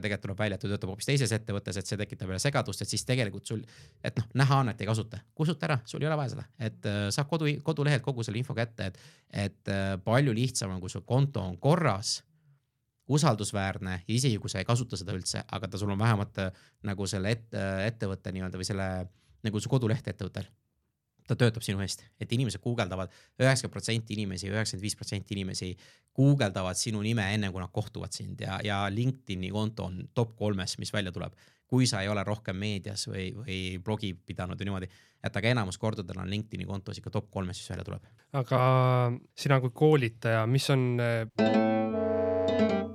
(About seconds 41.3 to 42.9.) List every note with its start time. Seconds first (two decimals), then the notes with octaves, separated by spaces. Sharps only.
41.38 A2 A3
41.46 B3
41.54 A3
41.93 F#2
42.48 B3
42.59 A3
42.69 G3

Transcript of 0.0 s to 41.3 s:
tegelikult tuleb välja, et ta töötab hoopis teises ettevõttes, et see tekitab jälle segadust, et siis tegelikult sul, et noh, näha on, et ei kasuta, kustuta ära, sul ei ole vaja seda, et äh, saab kodu, kodulehelt kogu selle info kätte, et, et äh, palju lihtsam on, kui su konto on korras usaldusväärne ja isegi kui sa ei kasuta seda üldse, aga ta sul on vähemalt nagu selle ette, ettevõtte nii-öelda või selle nagu su koduleht ettevõttel ta töötab sinu eest, et inimesed guugeldavad, üheksakümmend protsenti inimesi, üheksakümmend viis protsenti inimesi guugeldavad sinu nime enne, kui nad kohtuvad sind ja, ja LinkedIn'i konto on top kolmes, mis välja tuleb. kui sa ei ole rohkem meedias või, või blogi pidanud või niimoodi, et aga enamus kordadel on LinkedIn'i kontos ikka top kolmes, mis välja tuleb. aga sina kui koolitaja, mis on